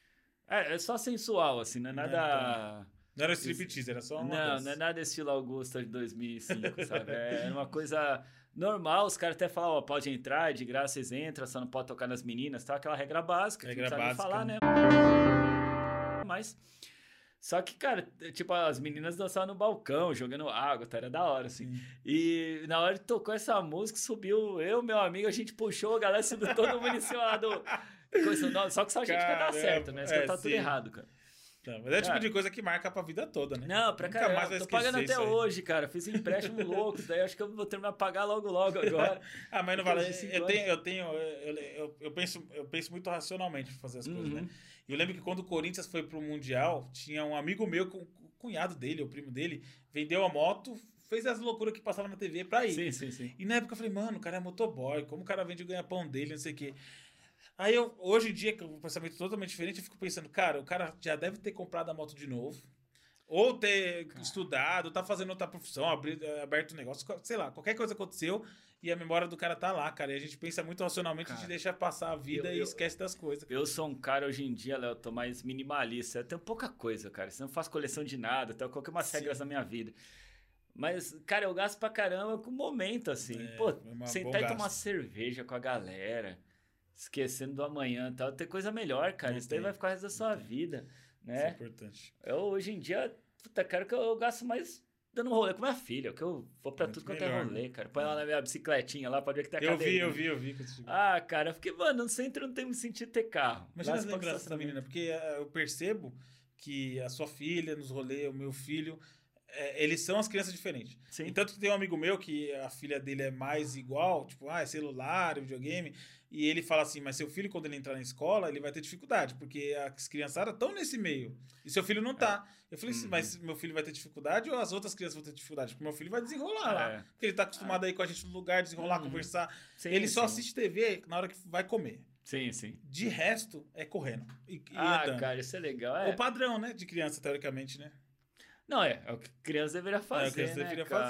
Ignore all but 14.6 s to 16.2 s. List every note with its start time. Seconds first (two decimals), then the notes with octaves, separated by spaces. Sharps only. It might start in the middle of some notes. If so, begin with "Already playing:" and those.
14.62 C#2 D4
14.76 D4
14.83 C3
14.90 D4
15.04 E2
15.26 C3